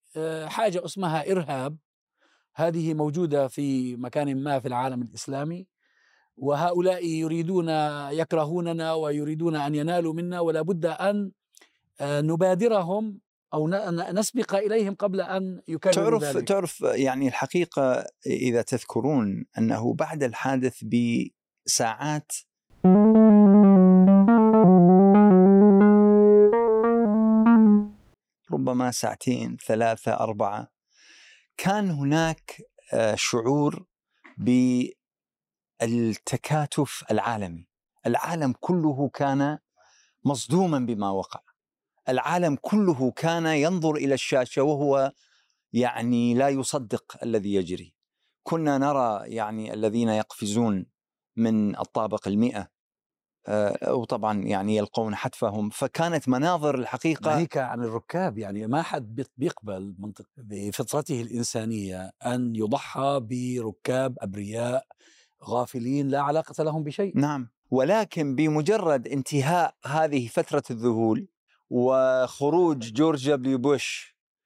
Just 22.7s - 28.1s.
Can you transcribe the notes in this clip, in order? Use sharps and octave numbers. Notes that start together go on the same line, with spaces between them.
F#3
G#3
A3
A3
G#3
G3
G#3
G3
F#3
G3
A#3
A3
A3
F3
F#3
F3
F#3
G3
G#3
F#3
G3
G#3
G3
G#3
A#3
A3
A#3
G#3
A3
A#3
A3
G#3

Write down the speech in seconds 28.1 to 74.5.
ربما ساعتين ثلاثة أربعة كان هناك آه، شعور بالتكاتف العالمي. العالم كله كان مصدوما بما وقع. العالم كله كان ينظر إلى الشاشة وهو يعني لا يصدق الذي يجري. كنا نرى يعني الذين يقفزون من الطابق المئة آه، وطبعا يعني يلقون حتفهم. فكانت مناظر الحقيقة ناهيك عن الركاب يعني ما حد بيقبل منطق بفطرته الإنسانية أن يضحى بركاب أبرياء غافلين لا علاقة لهم بشيء. نعم. ولكن بمجرد انتهاء هذه فترة الذهول وخروج جورج دبليو بوش